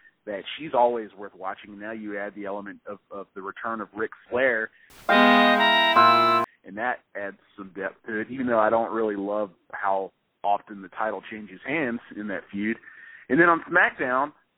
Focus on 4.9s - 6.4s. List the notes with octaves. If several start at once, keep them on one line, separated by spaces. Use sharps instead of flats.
G#3 B3 D#5 F5 G5
E4 A#5
A#2 F4 E6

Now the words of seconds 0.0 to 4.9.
that she's always worth watching. Now you add the element of, of the return of Ric Flair,